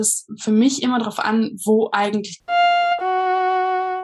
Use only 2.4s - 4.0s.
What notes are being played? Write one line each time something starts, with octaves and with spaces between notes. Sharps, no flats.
F5
F#4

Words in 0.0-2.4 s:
es für mich immer darauf an, wo eigentlich